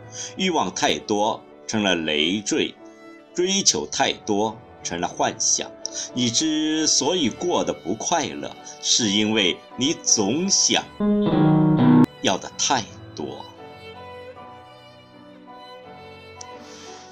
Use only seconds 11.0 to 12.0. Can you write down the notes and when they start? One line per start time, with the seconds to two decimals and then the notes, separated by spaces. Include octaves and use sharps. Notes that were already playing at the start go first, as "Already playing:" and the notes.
Already playing: G#3
11.26 E3
11.32 D#3 F#3
11.79 B2 D#3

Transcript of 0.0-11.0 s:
欲望太多成了累赘，追求太多成了幻想。你之所以过得不快乐，是因为你总想